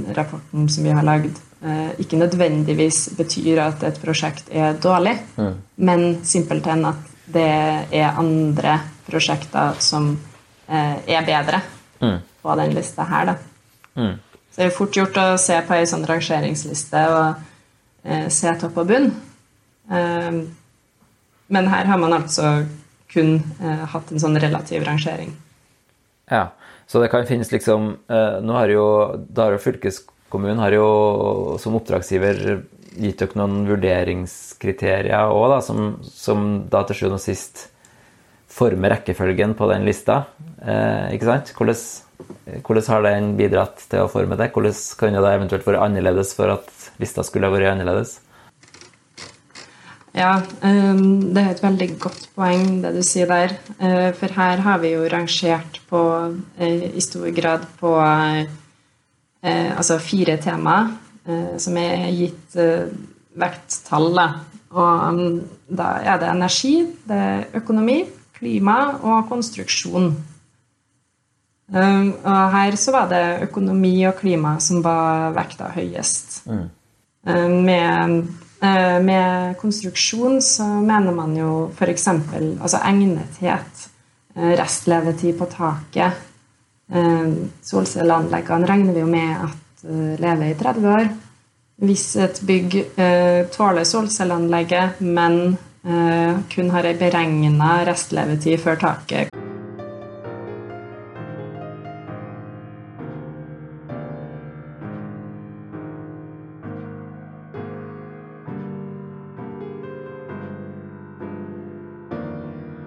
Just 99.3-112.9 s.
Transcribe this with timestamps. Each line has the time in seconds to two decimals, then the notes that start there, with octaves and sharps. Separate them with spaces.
99.33 A#1 G#2 F3 G#3 G4
99.56 G4
99.79 D5
100.01 D5
100.24 A#1 G#2 F3 G#3 A#4
100.47 G#4
100.70 F5
100.92 D#5
101.15 A#1 G#2 D#3 C5
101.38 G#4
101.55 F5
101.61 D#5
101.85 F5
102.07 A#1 G#2 D#3 D#5
102.99 D2 C3 D#3 A#3
103.89 D2 C3 D#3 A#3 D5
104.81 A#1 G#2 D#3 G#3
105.72 A#1 G#2 D#3 G#3
106.63 G#1 G#2 D#3 A#3
107.54 G#1 G#2 D#3 A#3 G#4
108.46 G2 D3 G3 A#3
109.37 G2 D3 G3 A#3 G4
109.61 G#4
109.83 C5
110.06 C5
110.28 G1 G2 F3 G#3 C5
111.20 G1 G2 F3 G#3
112.11 G1 F2 D#3 A#3 D5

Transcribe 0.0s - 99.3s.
rapporten som vi har lagd, eh, ikke nødvendigvis betyr at et prosjekt er dårlig, mm. men simpelthen at det er andre prosjekter som Eh, er bedre mm. på den lista her. Mm. Så det er fort gjort å se på ei sånn rangeringsliste og eh, se topp og bunn. Eh, men her har man altså kun eh, hatt en sånn relativ rangering. Ja, så det kan finnes liksom eh, Nå har jo Dara fylkeskommunen har jo som oppdragsgiver gitt dere noen vurderingskriterier òg, som, som da til sjuende og sist forme rekkefølgen på den lista. Eh, ikke sant? Hvordan, hvordan, har den bidratt til å forme det? Hvordan kan det eventuelt være annerledes for at lista skulle ha vært annerledes? Ja, um, det er et veldig godt poeng, det du sier der. Uh, for her har vi jo rangert på uh, i stor grad på uh, altså fire temaer som er gitt vekttall. Og um, da er det energi, det er økonomi, klima og konstruksjon. Um, og her så var det økonomi og klima som var vekta høyest. Mm. Um, med, uh, med, konstruksjon så mener man jo f.eks. altså egnethet, uh, restlevetid på taket. Um, solcelleanleggene regner vi jo med at uh, lever i 30 år. Hvis et bygg tåler solcelleanlegget, men Eh, kun har ei beregna restlevetid før taket.